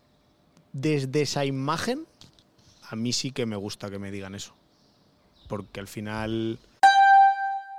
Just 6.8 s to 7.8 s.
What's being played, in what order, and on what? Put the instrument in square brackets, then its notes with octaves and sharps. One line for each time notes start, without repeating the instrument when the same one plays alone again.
[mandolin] G5